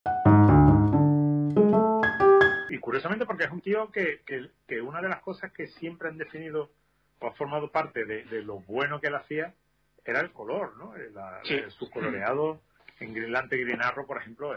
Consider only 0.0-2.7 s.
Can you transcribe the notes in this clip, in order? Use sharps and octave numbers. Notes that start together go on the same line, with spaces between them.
F#5
G#2
D2
G#2
D3
G#3
A3
G#6
G4
G#6